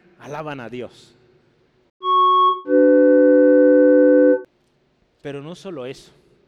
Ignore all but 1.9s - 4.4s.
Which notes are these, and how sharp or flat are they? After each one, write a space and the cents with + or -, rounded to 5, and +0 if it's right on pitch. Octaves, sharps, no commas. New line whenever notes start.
F#4 -5 C#6 -10
D4 +0 F#4 +20 B4 +35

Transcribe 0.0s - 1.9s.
alaban a Dios.